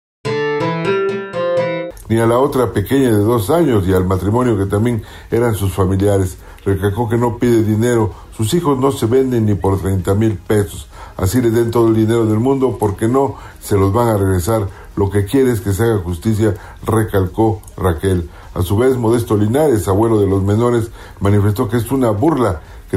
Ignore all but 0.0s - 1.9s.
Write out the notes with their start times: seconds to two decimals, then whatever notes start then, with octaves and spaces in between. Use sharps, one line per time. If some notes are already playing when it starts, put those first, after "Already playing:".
0.25 D3
0.60 E3
0.85 G3
1.09 G3
1.33 F3
1.57 E3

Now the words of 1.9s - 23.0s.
ni a la otra pequeña de dos años y al matrimonio que también eran sus familiares. Recalcó que no pide dinero, sus hijos no se venden ni por treinta mil pesos. Así le den todo el dinero del mundo porque no se los van a regresar. Lo que quiere es que se haga justicia, recalcó Raquel. A su vez, Modesto Linares, abuelo de los menores, manifestó que es una burla que